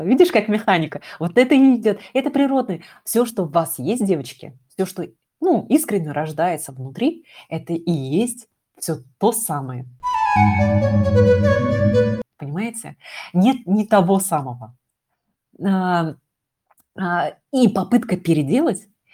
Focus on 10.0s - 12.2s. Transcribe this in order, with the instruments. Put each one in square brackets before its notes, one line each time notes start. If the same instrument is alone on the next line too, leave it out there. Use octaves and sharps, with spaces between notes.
[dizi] B5
A5
G#5
[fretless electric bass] G#2 [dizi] F#5
[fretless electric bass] F#2
[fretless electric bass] G#2 [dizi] D5
[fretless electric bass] G#2
[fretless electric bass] A2 [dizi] C#5
[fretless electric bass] G#2
[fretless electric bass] F#2 [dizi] C#5
[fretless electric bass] G#2
[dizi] B4
[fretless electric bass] F#2 [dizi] B4
[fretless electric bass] G#2
[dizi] D5
[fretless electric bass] A2 [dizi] C#5
[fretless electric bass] B2
[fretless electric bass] A2 [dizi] D5
[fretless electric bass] G#2
[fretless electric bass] A2 [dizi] B4